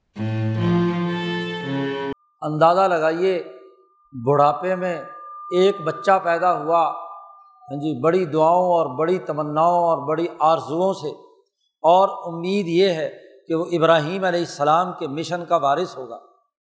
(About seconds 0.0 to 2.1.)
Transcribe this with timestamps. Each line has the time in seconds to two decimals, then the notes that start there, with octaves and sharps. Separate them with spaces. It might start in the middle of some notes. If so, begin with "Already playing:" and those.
0.16 A2
0.60 F3
1.06 A4
1.65 C#3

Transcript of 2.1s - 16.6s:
اندازہ لگائیے، بڑھاپے میں ایک بچہ پیدا ہوا ہاں جی بڑی دعاؤں اور بڑی تمناؤں اور بڑی آرزوؤں سے اور امید یہ ہے کہ وہ ابراہیم علیہ السلام کے مشن کا وارث ہوگا۔